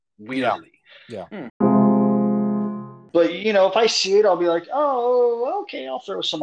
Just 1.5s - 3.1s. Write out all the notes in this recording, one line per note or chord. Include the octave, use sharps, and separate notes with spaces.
C3 F3 G#3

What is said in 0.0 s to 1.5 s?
Weirdly, Yeah. Hmm.